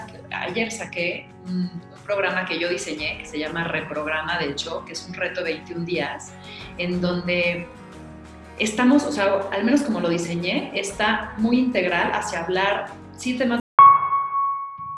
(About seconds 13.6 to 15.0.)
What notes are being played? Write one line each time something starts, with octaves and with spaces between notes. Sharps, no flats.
C#6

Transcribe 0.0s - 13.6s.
ayer saqué un, programa que yo diseñé que se llama Reprograma, de hecho, que es un reto de 21 días, en donde estamos, o sea, al menos como lo diseñé, está muy integral hacia hablar sí temas